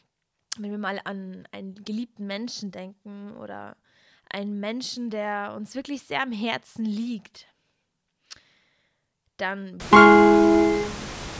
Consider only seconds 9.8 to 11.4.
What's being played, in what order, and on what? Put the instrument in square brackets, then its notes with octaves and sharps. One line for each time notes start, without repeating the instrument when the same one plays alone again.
[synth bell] G#3 [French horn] E4 [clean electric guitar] G#4 [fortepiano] C6 C#6 F6